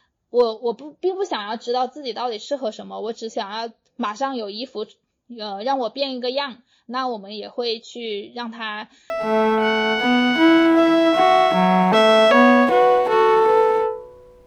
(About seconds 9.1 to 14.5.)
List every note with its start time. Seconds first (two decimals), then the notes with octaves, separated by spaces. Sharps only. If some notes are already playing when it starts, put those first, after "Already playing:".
Already playing: E5
9.23 A3
9.61 F#5
10.00 B3
10.38 E4
10.77 E5
11.15 F#4
11.54 F#3
11.92 A3 E5
12.31 B3 C#5
12.70 F#4 B4
13.09 F#4 A4
13.47 B4